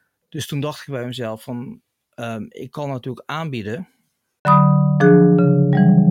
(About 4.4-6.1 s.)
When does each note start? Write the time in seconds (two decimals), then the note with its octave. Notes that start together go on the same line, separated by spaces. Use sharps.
4.45 D3 F#3 B5 D#6
5.00 F3 D4 G#4 F#6
5.39 C#3
5.73 E3 F#3 G3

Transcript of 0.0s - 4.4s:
Dus toen dacht ik bij mezelf van, um, ik kan natuurlijk aanbieden